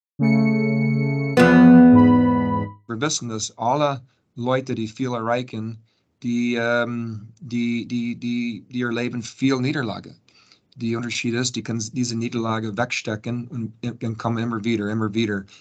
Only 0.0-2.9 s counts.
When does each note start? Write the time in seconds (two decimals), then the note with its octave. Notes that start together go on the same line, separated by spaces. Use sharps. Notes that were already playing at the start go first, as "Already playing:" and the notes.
0.19 C#3 A3 C#7
1.37 E2 F3 B3
1.92 G#2 B5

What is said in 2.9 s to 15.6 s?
wir wissen, dass alle Leute, die viel erreichen, die, um, die, die, die, die erleben viel Niederlage die Unterschied ist, die können diese Niederlage wegstecken und, und kommen immer wieder, immer wieder.